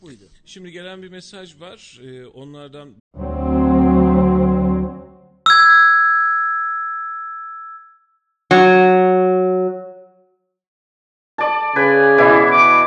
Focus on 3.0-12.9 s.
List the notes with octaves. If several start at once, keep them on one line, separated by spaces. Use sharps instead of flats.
D2 F#3 C4
E6 G#6
F#3
D5 A5
C#3 B4 G#5
B2 E3 E4
D6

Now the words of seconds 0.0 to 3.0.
buydu. Şimdi gelen bir mesaj var. Ee, onlardan